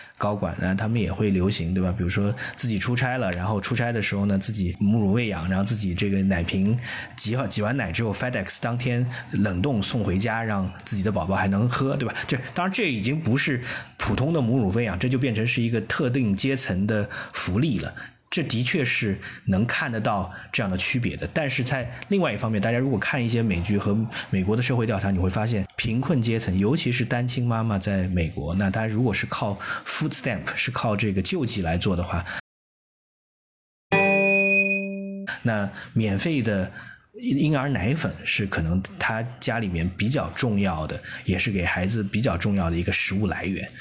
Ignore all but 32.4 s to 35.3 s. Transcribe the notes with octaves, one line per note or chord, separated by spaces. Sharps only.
G3 D#7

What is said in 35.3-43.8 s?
那免费的。婴儿奶粉是可能他家里面比较重要的，也是给孩子比较重要的一个食物来源。